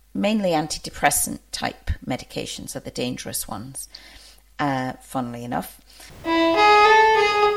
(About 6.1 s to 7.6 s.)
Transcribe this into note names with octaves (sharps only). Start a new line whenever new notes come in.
E4
G#4
A4
G#4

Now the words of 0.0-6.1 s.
mainly antidepressant type medications are the dangerous ones. Uh, funnily enough,